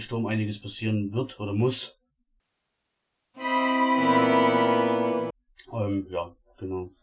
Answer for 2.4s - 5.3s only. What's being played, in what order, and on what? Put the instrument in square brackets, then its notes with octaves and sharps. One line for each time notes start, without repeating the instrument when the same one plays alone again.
[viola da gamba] C4 E4 [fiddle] C5 D#5 [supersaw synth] B5
[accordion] A#2 E3 [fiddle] B3